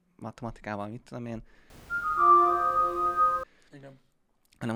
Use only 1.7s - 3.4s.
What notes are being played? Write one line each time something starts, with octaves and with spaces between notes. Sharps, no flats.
F6
D#6
F4 D6
C5 D#6
F4 D#6
C5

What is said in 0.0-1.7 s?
matematikával, mit tudom én,